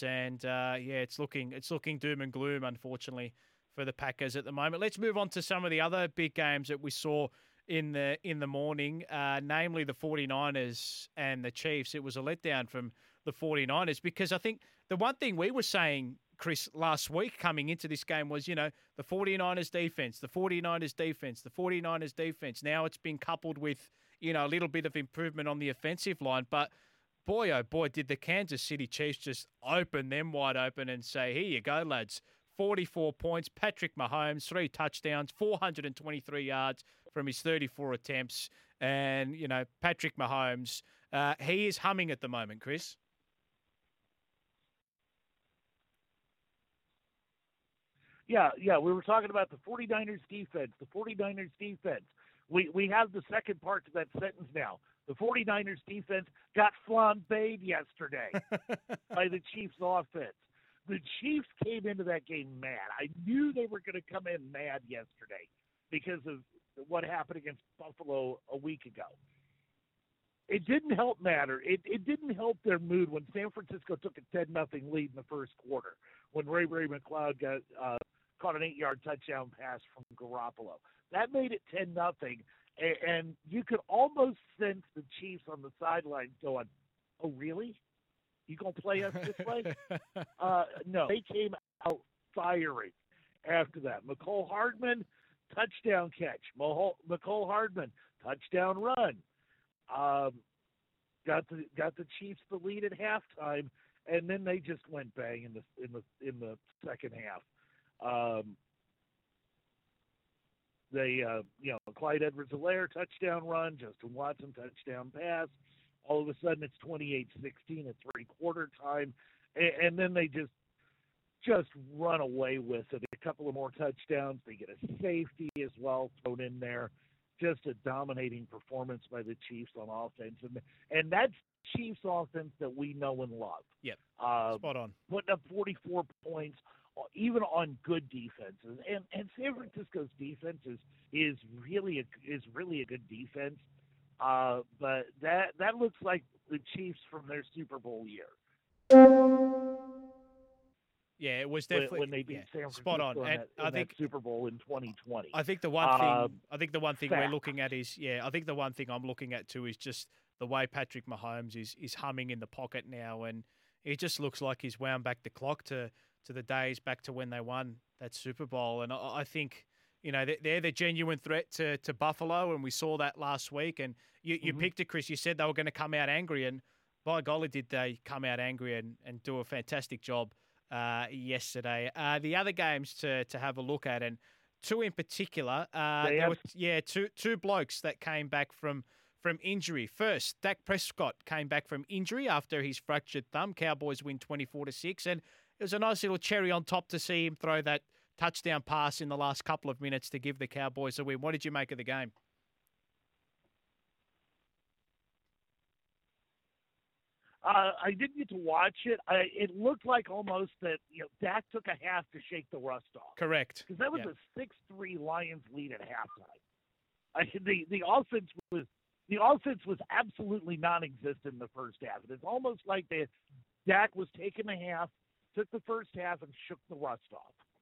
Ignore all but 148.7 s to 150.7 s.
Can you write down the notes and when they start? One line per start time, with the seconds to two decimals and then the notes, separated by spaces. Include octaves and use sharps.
148.92 C4